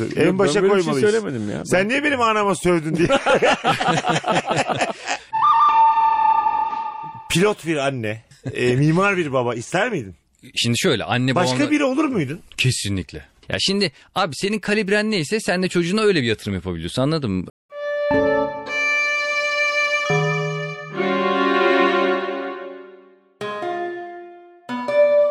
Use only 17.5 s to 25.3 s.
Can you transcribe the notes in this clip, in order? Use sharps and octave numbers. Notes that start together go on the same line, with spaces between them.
D5
C#4 A4 A5
D5
D#3 D#6
G3 C#4 F4 F#4
G#3
F4
B3
D5